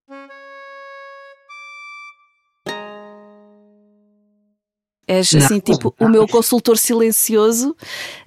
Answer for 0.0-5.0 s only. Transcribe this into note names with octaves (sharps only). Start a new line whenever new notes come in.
C#4
C#5
D6
G#3 A#5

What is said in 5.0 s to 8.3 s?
És Não, assim, tipo, não. o meu consultor silencioso.